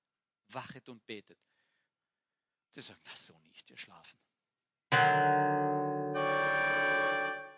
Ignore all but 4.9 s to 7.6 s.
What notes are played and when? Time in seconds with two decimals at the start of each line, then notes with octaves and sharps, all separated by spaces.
4.92 D3 D#3 F#3
6.16 C#5 D5 G5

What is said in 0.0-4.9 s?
Wachet und betet. Sie sagen, na so nicht, wir schlafen.